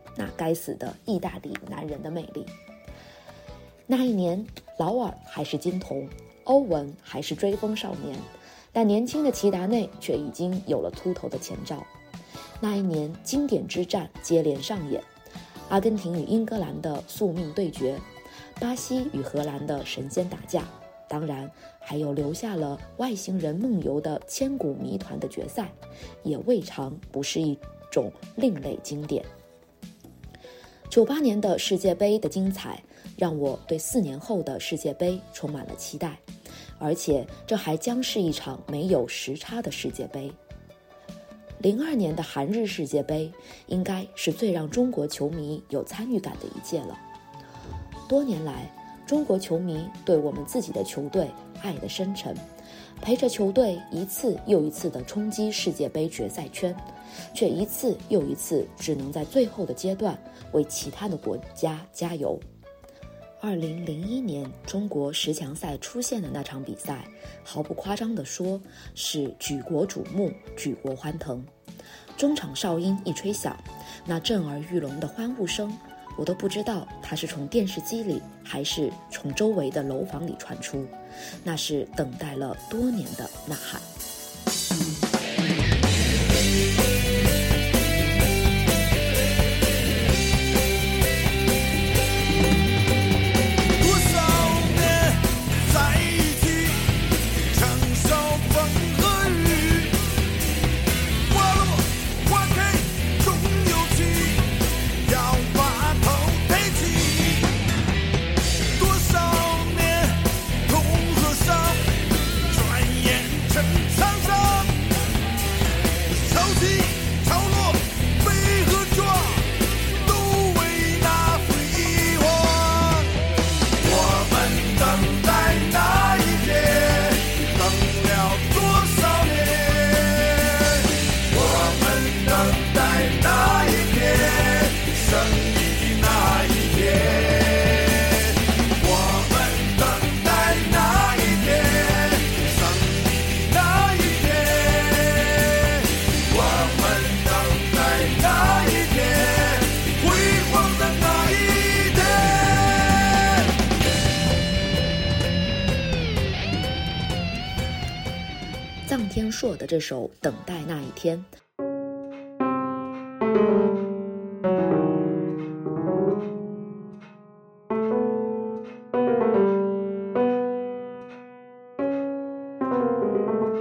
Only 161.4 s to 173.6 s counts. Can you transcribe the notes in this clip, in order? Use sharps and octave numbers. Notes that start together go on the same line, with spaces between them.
C#4
C4
A3
G#3
G3
F#3
E3
D#3
D#3
E3
F#3
G3
G#3
A3
B3
B3
A#3
A3
G3
B3
C#4
C4
B3
A#3
G#3
G#3
A3
A3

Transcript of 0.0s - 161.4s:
那该死的意大利男人的魅力。那一年，劳尔还是金童，欧文还是追风少年，但年轻的齐达内却已经有了秃头的前兆。那一年，经典之战接连上演，阿根廷与英格兰的宿命对决。巴西与荷兰的神仙打架，当然还有留下了外星人梦游的千古谜团的决赛，也未尝不是一种另类经典。九八年的世界杯的精彩，让我对四年后的世界杯充满了期待，而且这还将是一场没有时差的世界杯。零二年的韩日世界杯，应该是最让中国球迷有参与感的一届了。多年来，中国球迷对我们自己的球队爱得深沉，陪着球队一次又一次地冲击世界杯决赛圈，却一次又一次只能在最后的阶段为其他的国家加油。二零零一年中国十强赛出现的那场比赛，毫不夸张地说，是举国瞩目、举国欢腾。中场哨音一吹响，那震耳欲聋的欢呼声。我都不知道它是从电视机里还是从周围的楼房里传出，那是等待了多年的呐喊。这首《等待那一天》，